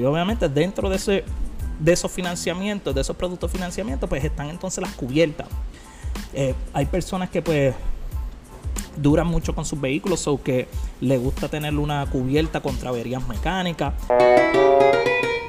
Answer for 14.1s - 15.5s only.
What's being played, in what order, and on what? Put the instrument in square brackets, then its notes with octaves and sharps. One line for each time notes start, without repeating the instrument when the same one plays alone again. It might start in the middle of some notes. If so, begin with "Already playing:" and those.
Already playing: [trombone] B2
[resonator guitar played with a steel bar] F#4
E4
[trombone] C#3 [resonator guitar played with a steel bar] G4
[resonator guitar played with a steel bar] G#4
A#4
B4
A#4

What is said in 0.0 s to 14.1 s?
Y obviamente dentro de, ese, de esos financiamientos, de esos productos de financiamiento, pues están entonces las cubiertas. Eh, hay personas que pues duran mucho con sus vehículos o que le gusta tener una cubierta contra averías mecánicas.